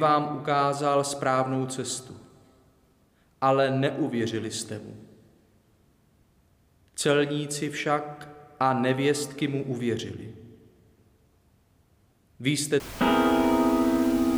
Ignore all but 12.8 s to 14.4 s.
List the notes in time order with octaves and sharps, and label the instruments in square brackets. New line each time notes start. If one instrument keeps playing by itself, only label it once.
[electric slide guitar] B3 C4 E4 G#4 A#4